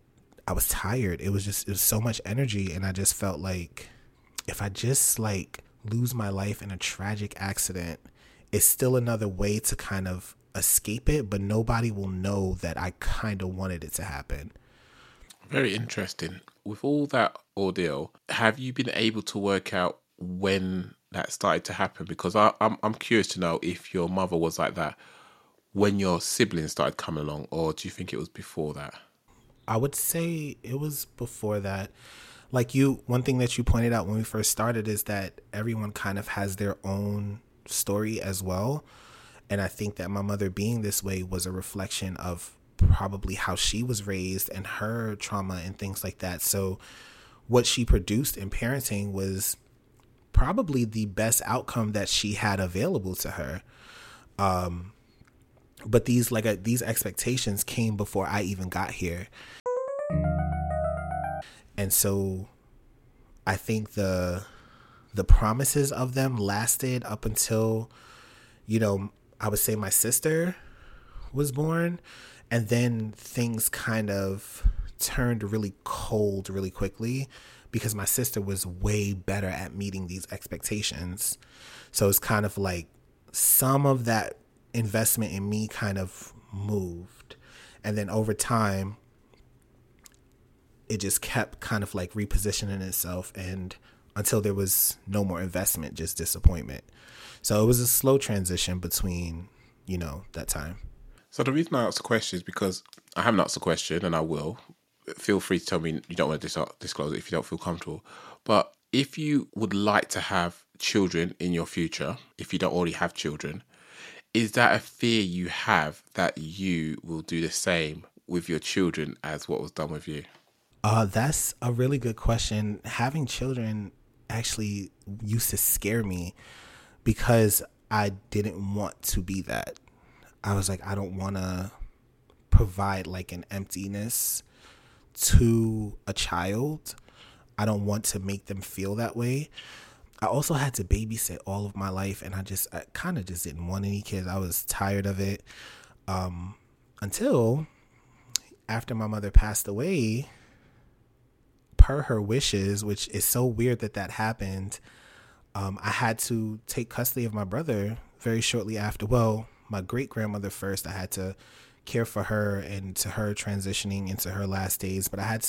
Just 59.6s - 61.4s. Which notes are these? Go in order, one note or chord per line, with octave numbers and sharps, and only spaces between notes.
B4
C5
C#5
D5
D#2 D3 F3 D#5
F5
F#5
F#5
D#5
E5
F5
F#5
G5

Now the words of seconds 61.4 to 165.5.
and so I think the the promises of them lasted up until, you know, I would say my sister was born. And then things kind of turned really cold really quickly because my sister was way better at meeting these expectations. So it's kind of like some of that investment in me kind of moved. And then over time, it just kept kind of like repositioning itself and until there was no more investment, just disappointment. So it was a slow transition between, you know, that time. So the reason I asked the question is because I haven't asked the question and I will. Feel free to tell me you don't want to dis- disclose it if you don't feel comfortable. But if you would like to have children in your future, if you don't already have children, is that a fear you have that you will do the same with your children as what was done with you? Uh, that's a really good question. Having children actually used to scare me because I didn't want to be that. I was like, I don't want to provide like an emptiness to a child. I don't want to make them feel that way. I also had to babysit all of my life, and I just, I kind of just didn't want any kids. I was tired of it. Um, until after my mother passed away, per her wishes, which is so weird that that happened, um, I had to take custody of my brother very shortly after. Well, my great grandmother first. I had to care for her and to her transitioning into her last days, but I had to